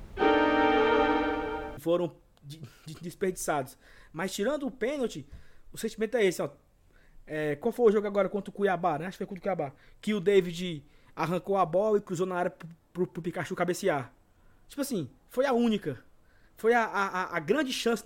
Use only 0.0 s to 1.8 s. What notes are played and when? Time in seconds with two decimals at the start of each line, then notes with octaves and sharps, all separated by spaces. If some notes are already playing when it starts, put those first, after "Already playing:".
0.20 B3 D4 D#4 A4 A#4 G5